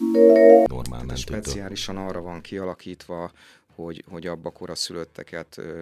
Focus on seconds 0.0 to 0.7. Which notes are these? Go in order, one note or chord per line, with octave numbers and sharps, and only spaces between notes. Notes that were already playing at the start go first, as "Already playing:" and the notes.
Already playing: A#3 C#4 E4
A#4 C#5
E5
A#4 C#5
F5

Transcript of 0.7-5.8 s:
normál hát mentőtől? Speciálisan arra van kialakítva, hogy, hogy abba koraszülötteket